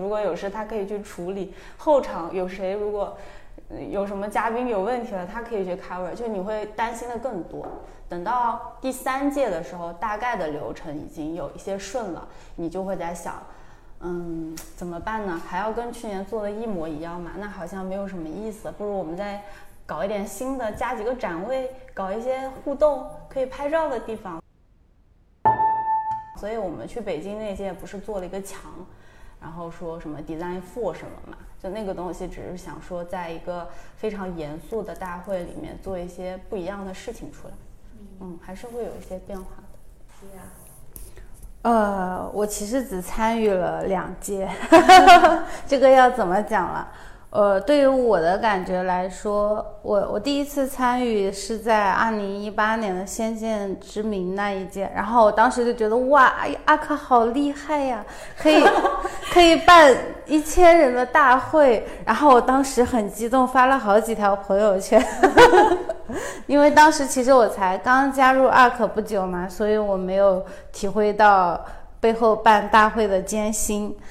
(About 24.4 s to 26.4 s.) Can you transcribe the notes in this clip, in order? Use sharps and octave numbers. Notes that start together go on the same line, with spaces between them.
A5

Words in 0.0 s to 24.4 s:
如果有事，他可以去处理。后场有谁？如果 有什么嘉宾有问题了，他可以去 cover。就你会担心的更多。等到第三届的时候，大概的流程已经有一些顺了，你就会在想，嗯，怎么办呢？还要跟去年做的一模一样吗？那好像没有什么意思。不如我们再搞一点新的，加几个展位，搞一些互动可以拍照的地方。